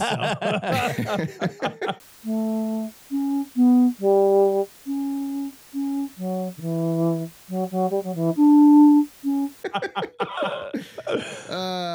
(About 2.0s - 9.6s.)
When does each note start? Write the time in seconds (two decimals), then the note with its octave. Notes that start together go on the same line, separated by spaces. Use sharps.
2.24 A3
3.11 C#4
3.56 B3
3.99 G3
4.86 C#4
5.74 C#4
6.17 F#3
6.57 D3
6.61 E3
7.49 F#3
7.71 F#3
7.90 G3
8.03 F#3
8.15 E3
8.36 D4
9.24 C#4